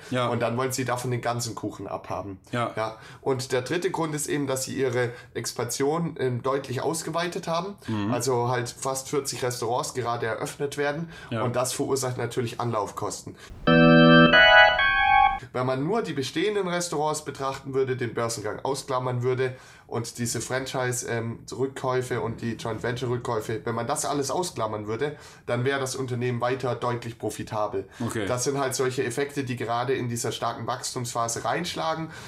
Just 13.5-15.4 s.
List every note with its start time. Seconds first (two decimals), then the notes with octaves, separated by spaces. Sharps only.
13.67 E3 B3 D5 E6 G6
14.33 D#5 E5 F#5 G#5 B5 F#6
14.79 G5 G#5 C#6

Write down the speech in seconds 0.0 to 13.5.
Ja. Und dann wollen sie davon den ganzen Kuchen abhaben. Ja. ja. Und der dritte Grund ist eben, dass sie ihre Expansion äh, deutlich ausgeweitet haben. Mhm. Also halt fast 40 Restaurants gerade eröffnet werden. Ja. Und das verursacht natürlich Anlaufkosten.